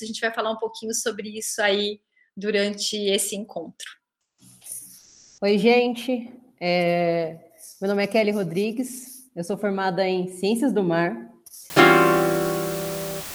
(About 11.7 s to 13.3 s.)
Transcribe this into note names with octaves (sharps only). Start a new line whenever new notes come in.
E3 G3 C4 C#4 F4 F#4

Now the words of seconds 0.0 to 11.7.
A gente vai falar um pouquinho sobre isso aí durante esse encontro. Oi, gente. É, meu nome é Kelly Rodrigues. Eu sou formada em Ciências do Mar.